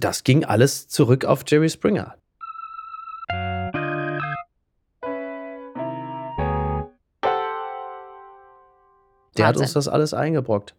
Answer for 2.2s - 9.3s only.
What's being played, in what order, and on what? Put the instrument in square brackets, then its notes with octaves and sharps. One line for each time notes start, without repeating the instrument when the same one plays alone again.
[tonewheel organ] E6
[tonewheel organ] F#2 [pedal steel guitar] F#3 F5
[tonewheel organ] D3 G6 G#6 [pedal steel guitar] D4 F4 D#5
[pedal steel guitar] F5 D#6 E6
[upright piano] C#4 B4 [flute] E5
[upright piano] C3 D#3 E4 [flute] A#5
[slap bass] D2 [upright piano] B3 C#5 G5 [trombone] G#4
[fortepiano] G4 C5 F#5 [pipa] A4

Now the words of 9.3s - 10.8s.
Der hat uns das alles eingebrockt.